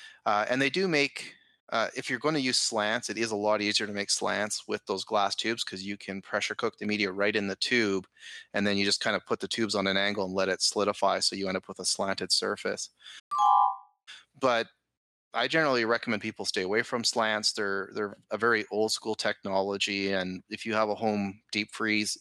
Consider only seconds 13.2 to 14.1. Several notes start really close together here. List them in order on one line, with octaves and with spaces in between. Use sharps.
D6 C6 G#5 G5 B5